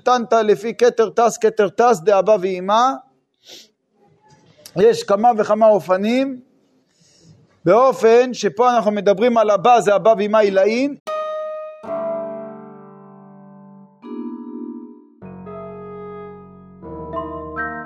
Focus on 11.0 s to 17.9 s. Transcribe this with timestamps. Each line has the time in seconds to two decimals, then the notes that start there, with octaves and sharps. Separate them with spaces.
11.07 D#5
11.83 D3 G3 A3
14.02 A#3 B3 D4 E4 F#4 G#4
15.22 F#1 D#7
15.46 G#4 E5 A5
16.82 E1 D#2 E4
17.13 D#4 E5 C6
17.56 A#3 D6 E6 G6 A#6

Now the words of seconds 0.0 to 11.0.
טנטה לפי כתר תס כתר תס דאבא ואימה יש כמה וכמה אופנים, באופן שפה אנחנו מדברים על הבא זה הבא ואימה עילאין,